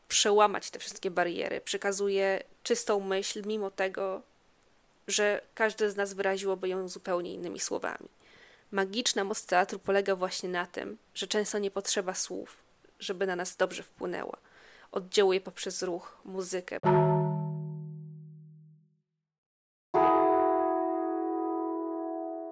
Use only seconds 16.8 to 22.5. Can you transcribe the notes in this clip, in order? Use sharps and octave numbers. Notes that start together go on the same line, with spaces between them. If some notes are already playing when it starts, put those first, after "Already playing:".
D#3 G3 F#4 A5 A#5
E4 F#4 G#4 A#4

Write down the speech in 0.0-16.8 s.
przełamać te wszystkie bariery, przekazuje czystą myśl, mimo tego, że każdy z nas wyraziłoby ją zupełnie innymi słowami. Magiczna moc teatru polega właśnie na tym, że często nie potrzeba słów, żeby na nas dobrze wpłynęła. Oddziałuje poprzez ruch, muzykę,